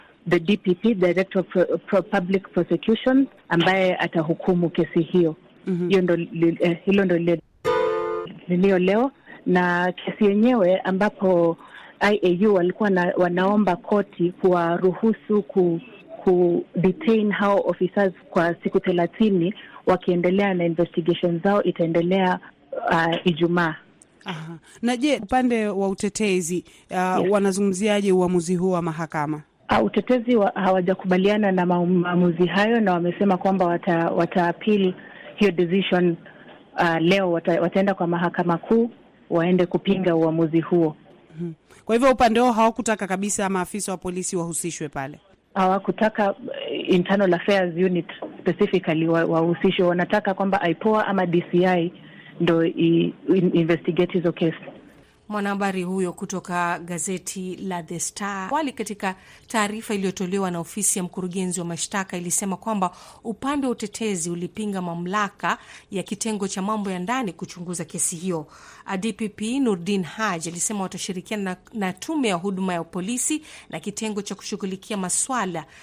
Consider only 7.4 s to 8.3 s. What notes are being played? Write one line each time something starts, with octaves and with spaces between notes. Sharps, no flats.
F3 A4 B4